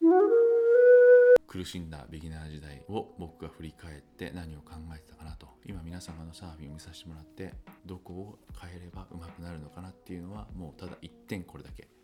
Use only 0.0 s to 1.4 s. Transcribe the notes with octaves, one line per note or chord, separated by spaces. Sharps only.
E4
F#4
G#4
A#4
B4